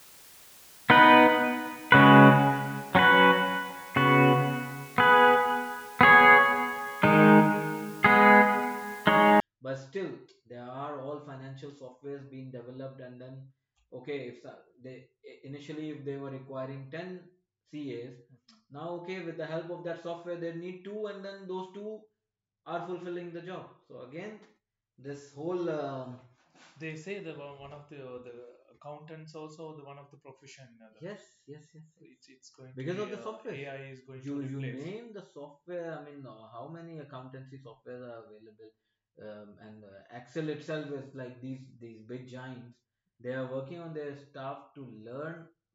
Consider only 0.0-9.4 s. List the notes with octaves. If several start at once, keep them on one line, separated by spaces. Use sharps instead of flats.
B3 D#4 B4
C#3 G#3 C#4 F#4 B4
F#3 C#4 F#4 B4
C#3 B3 F#4
B3 G#4 B4
B3 G#4 C#5
D#3 G#3 D#4
G#3 B3 G#4
G#3 D#4 G#4 C#5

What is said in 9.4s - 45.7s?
But still there are all financial softwares being developed and then okay if they initially if they were requiring 10 cas now okay with the help of that software they need two and then those two are fulfilling the job. So again this whole um, they say that one one of the the accountants also the one of the profession. Uh, the- yes yes yes. It's it's going Because to of be, the uh, software. AI is going you to you name the software i mean uh, how many accountancy software are available um, and uh, excel itself is like these these big giants. They are working on their staff to learn